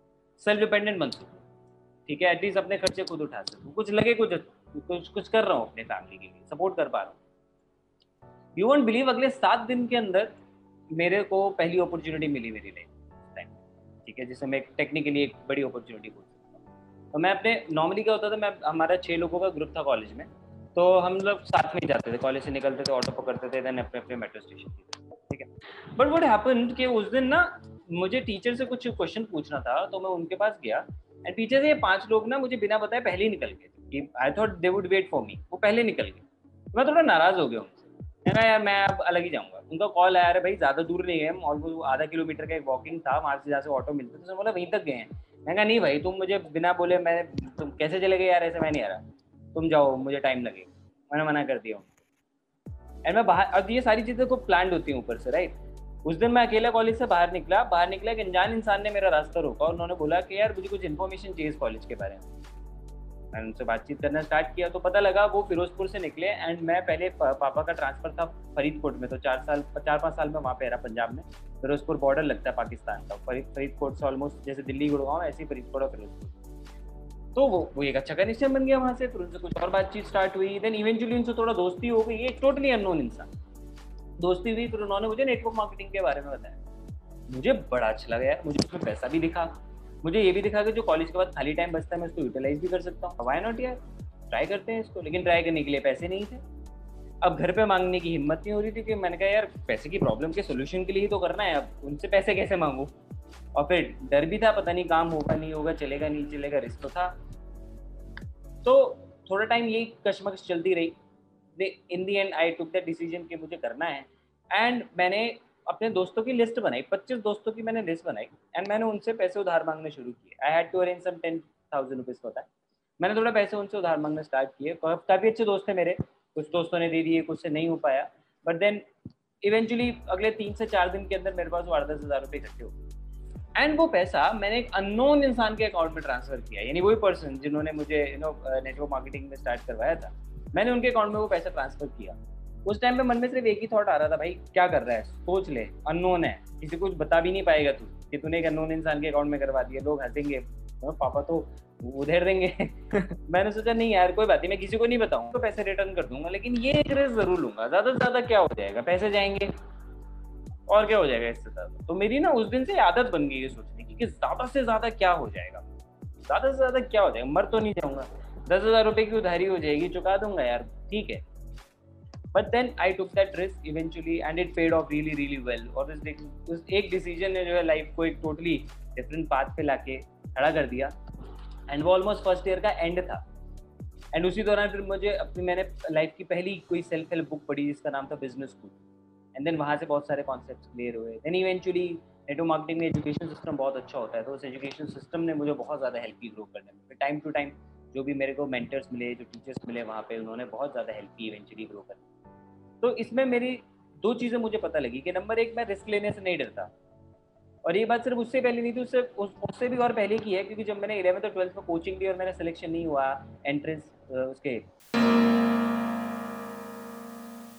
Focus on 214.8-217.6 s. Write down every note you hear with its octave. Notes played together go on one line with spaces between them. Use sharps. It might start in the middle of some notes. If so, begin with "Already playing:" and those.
G#1 A#3